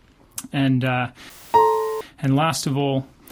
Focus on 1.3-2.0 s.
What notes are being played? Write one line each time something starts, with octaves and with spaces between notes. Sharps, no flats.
A4 C#5 A5 A#5 C6